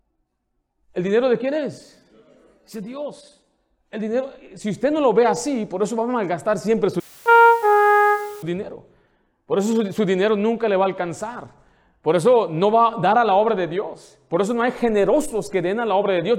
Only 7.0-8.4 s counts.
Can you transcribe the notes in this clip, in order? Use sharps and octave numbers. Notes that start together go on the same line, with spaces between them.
A#4
G#4